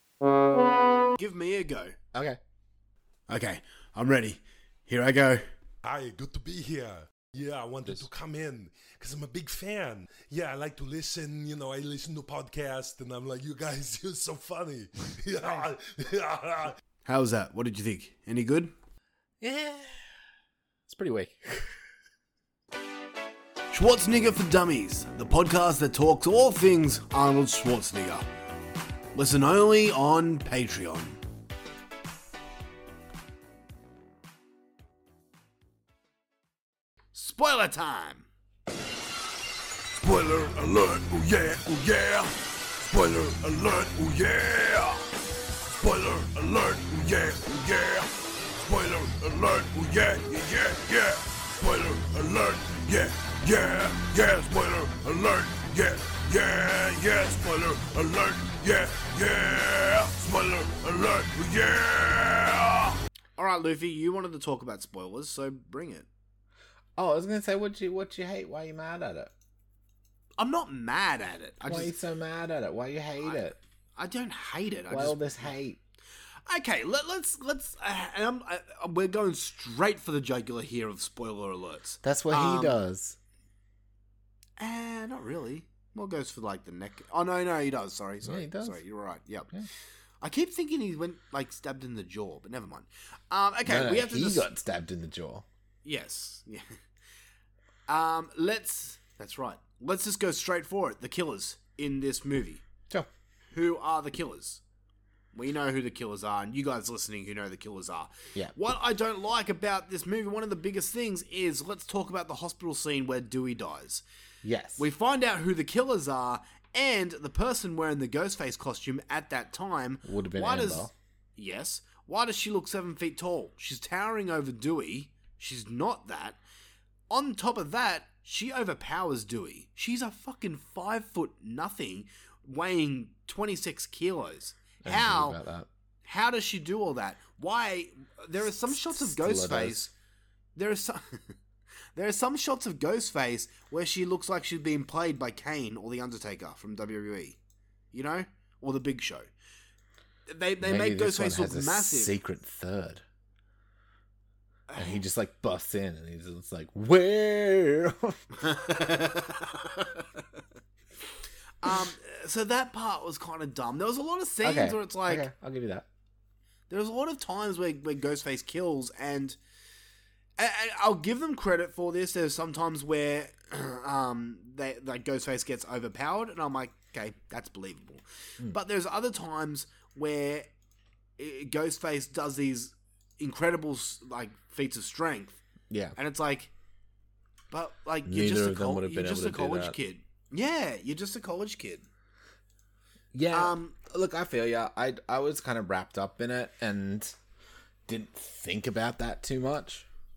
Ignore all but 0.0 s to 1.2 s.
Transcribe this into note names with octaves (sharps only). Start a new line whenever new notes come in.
C#3
B3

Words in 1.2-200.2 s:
Give me a go. Okay. Okay, I'm ready. Here I go. Hi, good to be here. Yeah, I wanted to come in because I'm a big fan. Yeah, I like to listen. You know, I listen to podcasts and I'm like, you guys, you're so funny. yeah, yeah. How's that? What did you think? Any good? Yeah. It's pretty weak. Schwarzenegger for Dummies, the podcast that talks all things Arnold Schwarzenegger. Listen only on Patreon. Spoiler time! Spoiler alert, oh yeah, oh yeah. Spoiler alert, oh yeah. Spoiler alert, oh yeah, oh yeah. Spoiler alert, oh yeah, yeah, yeah, yeah. Spoiler alert, yeah, yeah, yeah. Spoiler alert, yeah, yeah, yeah. Spoiler alert, yeah, yeah. Spoiler alert, oh yeah. Alright, Luffy, you wanted to talk about spoilers, so bring it. Oh, I was gonna say, what you what you hate? Why are you mad at it? I'm not mad at it. I Why are you so mad at it? Why you hate it? I don't hate it. I Why all this hate? Okay, let, let's let's. Uh, and I'm, I, we're going straight for the jugular here of spoiler alerts. That's what Um, he does. Eh, not really. Well, goes for like the neck. Oh no, no, he does. Sorry, sorry, he does. sorry. You're right. Yep. I keep thinking he went like stabbed in the jaw, but never mind. Um, okay, No, no, we have to. he dis- got stabbed in the jaw. Yes. Yeah. Um, let's. That's right. Let's just go straight for it. The killers in this movie. Sure. Who are the killers? We know who the killers are, and you guys listening who know the killers are. Yeah. What I don't like about this movie, one of the biggest things, is let's talk about the hospital scene where Dewey dies. Yes. We find out who the killers are, and the person wearing the Ghostface costume at that time Would have been why Amber. Does, yes. Why does she look seven feet tall? She's towering over Dewey. She's not that. On top of that, she overpowers Dewey. She's a fucking five foot nothing, weighing twenty six kilos. I didn't think How? How does she do all that? Why? There are some shots of. Ghostface. There are some. there are some shots of Ghostface where she looks like she's being played by Kane or the Undertaker from WWE. You know, or the Big Show. They they Maybe make Ghostface look massive. secret third. And he just like busts in and he's just like, Where? um, so that part was kind of dumb. There was a lot of scenes okay. where it's like okay, I'll give you that. There's a lot of times where, where Ghostface kills, and, and, and I'll give them credit for this. There's sometimes where um, they like Ghostface gets overpowered, and I'm like, okay, that's believable. But there's other times where uh, Ghostface does these incredible like feats of strength, Yeah. and it's like, but like you're Neither just a, col- you're just a college kid. Yeah, you're just a college kid. Yeah. Um, look, I feel ya. I I was kind of wrapped up in it and didn't think about that too much.